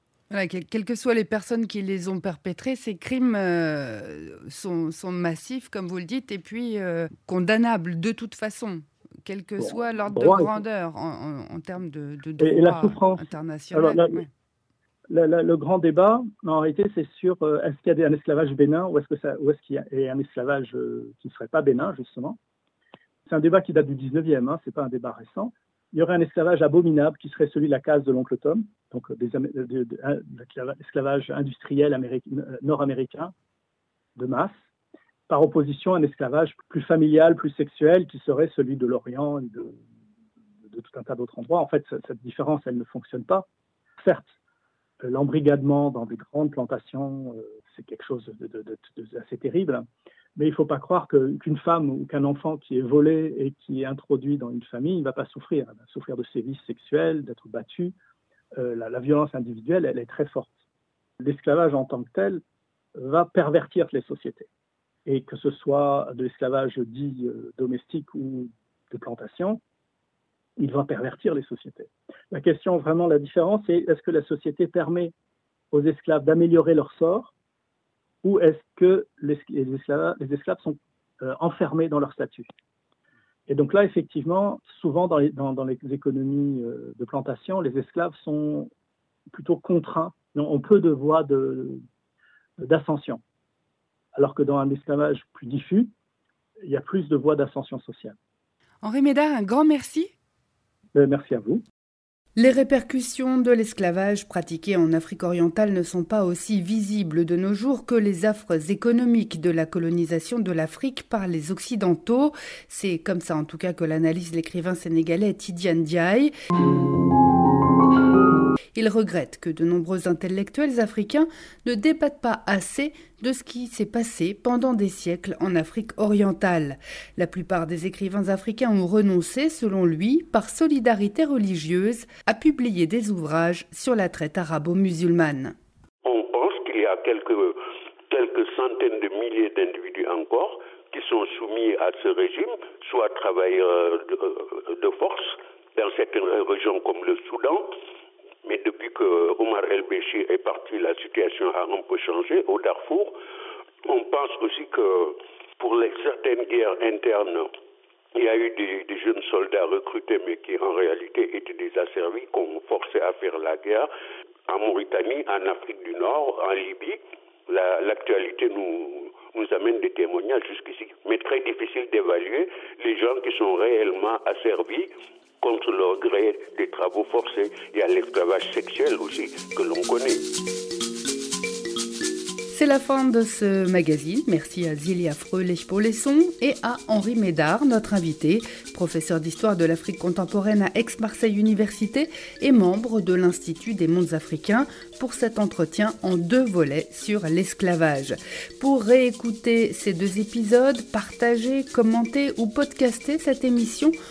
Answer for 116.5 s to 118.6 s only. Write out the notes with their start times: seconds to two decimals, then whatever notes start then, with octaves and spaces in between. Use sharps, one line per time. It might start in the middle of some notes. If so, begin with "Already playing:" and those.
Already playing: F3 C6
116.59 C#3
116.76 C#3
116.93 F2
117.11 F2 G#5
117.27 F3 G5
117.45 C#3 A#5
117.62 F2 C6
117.79 C4 C#6
117.96 C4 F6
118.13 G3 D#6
118.31 D#3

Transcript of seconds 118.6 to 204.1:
Il regrette que de nombreux intellectuels africains ne débattent pas assez de ce qui s'est passé pendant des siècles en Afrique orientale. La plupart des écrivains africains ont renoncé, selon lui, par solidarité religieuse, à publier des ouvrages sur la traite arabo-musulmane. On pense qu'il y a quelques, centaines de milliers d'individus encore qui sont soumis à ce régime, soit travailleurs de, de force dans certaines régions comme le Soudan, mais depuis que Omar El-Béchir est parti, la situation a un peu changé au Darfour. On pense aussi que pour certaines guerres internes, il y a eu des, jeunes soldats recrutés, mais qui en réalité étaient des asservis, qu'on forçait à faire la guerre en Mauritanie, en Afrique du Nord, en Libye. L'actualité nous amène des témoignages jusqu'ici, mais très difficile d'évaluer les gens qui sont réellement asservis contre leur gré des travaux forcés. Il y a l'esclavage sexuel aussi que l'on connaît. C'est la fin de ce magazine. Merci à Zilia Fröhlich pour et à Henri Médard, notre invité, professeur d'histoire de l'Afrique contemporaine à Aix-Marseille Université et membre de l'Institut des mondes africains pour cet entretien en deux volets sur l'esclavage. Pour réécouter ces deux épisodes, partager, commenter ou podcaster cette émission,